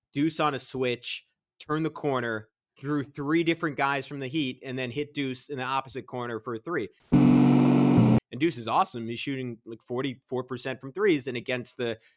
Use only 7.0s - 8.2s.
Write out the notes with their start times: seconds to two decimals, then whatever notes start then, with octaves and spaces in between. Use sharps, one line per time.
7.13 C#3 F#3 B3 D4
7.97 B2 F#3 A3